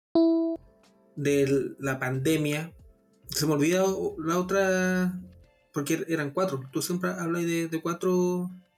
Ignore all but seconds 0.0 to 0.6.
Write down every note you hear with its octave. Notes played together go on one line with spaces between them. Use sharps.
E4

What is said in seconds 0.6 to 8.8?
de la pandemia. Se me olvida la otra, porque eran cuatro. Tú siempre hablas de, cuatro.